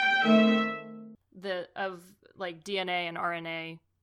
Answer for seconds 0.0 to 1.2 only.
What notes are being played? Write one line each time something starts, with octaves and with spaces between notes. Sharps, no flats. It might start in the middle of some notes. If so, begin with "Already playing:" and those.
Already playing: G5
D#3 A3 C4 E5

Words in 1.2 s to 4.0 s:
the of like DNA and RNA